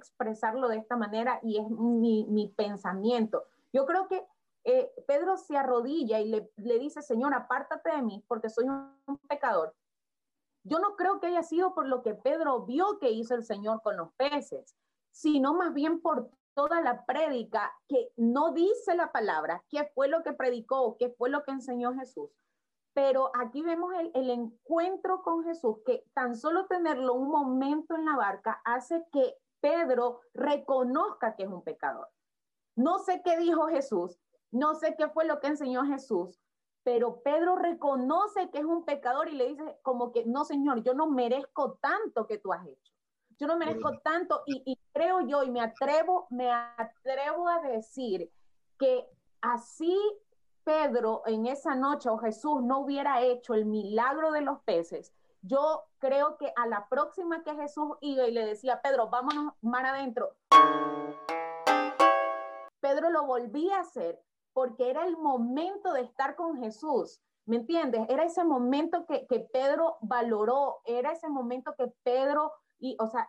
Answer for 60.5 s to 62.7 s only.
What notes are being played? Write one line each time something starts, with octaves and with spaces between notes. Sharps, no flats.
D3 D#3 C#6
E3
C4 D4 G4 G#4
E4 G4 C#5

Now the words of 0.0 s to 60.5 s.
expresarlo de esta manera y es mi, pensamiento. Yo creo que eh, Pedro se arrodilla y le, le, dice, Señor, apártate de mí porque soy un pecador. Yo no creo que haya sido por lo que Pedro vio que hizo el Señor con los peces, sino más bien por toda la prédica que no dice la palabra, qué fue lo que predicó, qué fue lo que enseñó Jesús. Pero aquí vemos el, el, encuentro con Jesús, que tan solo tenerlo un momento en la barca hace que Pedro reconozca que es un pecador. No sé qué dijo Jesús, no sé qué fue lo que enseñó Jesús, pero Pedro reconoce que es un pecador y le dice como que, no, Señor, yo no merezco tanto que tú has hecho. Yo no merezco tanto y, creo yo y me atrevo, me atrevo a decir que así Pedro en esa noche o Jesús no hubiera hecho el milagro de los peces, yo creo que a la próxima que Jesús iba y le decía, Pedro, vámonos más adentro,